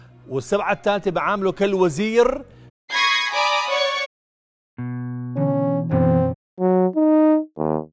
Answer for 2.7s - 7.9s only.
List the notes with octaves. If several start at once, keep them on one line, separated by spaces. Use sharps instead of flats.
B5 C#6 D#6 G#6 A#6 C7
D5 G#5 A#5 B5 D6 D#6
C#5 D5 F#5 C#6
B2
D3 E3 C#4
F#2 B2 D3 E3 B3 C4
F#3
D#4
D#2